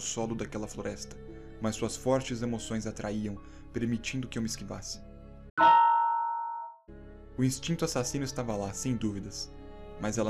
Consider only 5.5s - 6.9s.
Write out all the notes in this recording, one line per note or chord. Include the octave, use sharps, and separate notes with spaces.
E5 A5 A#5 C6 E6 F#6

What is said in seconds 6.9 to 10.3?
O instinto assassino estava lá, sem dúvidas, mas ela